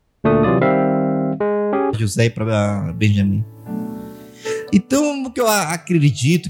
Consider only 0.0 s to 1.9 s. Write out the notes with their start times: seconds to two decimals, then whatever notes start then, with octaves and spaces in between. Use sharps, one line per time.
0.24 D2 A#2 A3 D4 D#6
0.43 C3 E3 F#3 F4 D5 D#6
0.61 D#3 G3 C4 E5 F5
1.40 G#3
1.73 C#4 G4 G#4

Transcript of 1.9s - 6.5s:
José e para Benjamim. Então, o que eu acredito